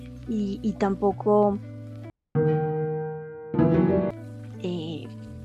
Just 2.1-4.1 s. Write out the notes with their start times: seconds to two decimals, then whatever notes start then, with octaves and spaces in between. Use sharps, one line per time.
2.35 D#3
3.54 F3
3.59 E3
3.74 F#3
3.89 G3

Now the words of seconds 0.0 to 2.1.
y, y tampoco